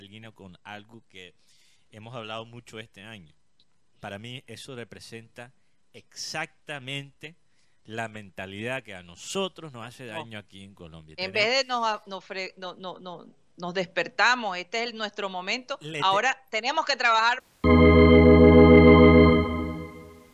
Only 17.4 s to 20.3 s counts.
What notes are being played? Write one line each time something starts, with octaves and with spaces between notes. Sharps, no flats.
E2 B3 D#4 G#4 C6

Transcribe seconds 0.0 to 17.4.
alinea con algo que hemos hablado mucho este año. Para mí eso representa exactamente la mentalidad que a nosotros nos hace daño aquí en Colombia. En Tenemos- vez de nos, nos, fre- no- no- no- nos despertamos, este es el- nuestro momento, Le te- ahora tenemos que trabajar